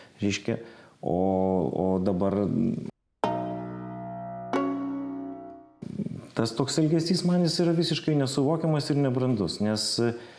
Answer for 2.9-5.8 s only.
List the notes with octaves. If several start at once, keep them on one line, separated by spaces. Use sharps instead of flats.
B1 D#4
C#4 F#4 C#5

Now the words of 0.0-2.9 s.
reiškia. O, o dabar